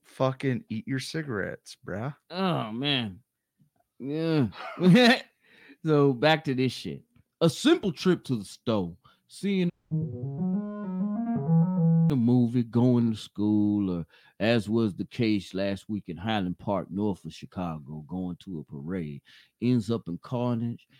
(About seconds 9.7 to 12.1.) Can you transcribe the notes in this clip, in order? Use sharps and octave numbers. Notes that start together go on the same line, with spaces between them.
D#3
B2
B2
C#3
F#3
G#3
F#3
G#3
A#3
A#3
C#3
E3
F#3
E3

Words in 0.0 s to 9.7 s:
fucking eat your cigarettes, bruh. Oh man. Yeah. so back to this shit. A simple trip to the store, seeing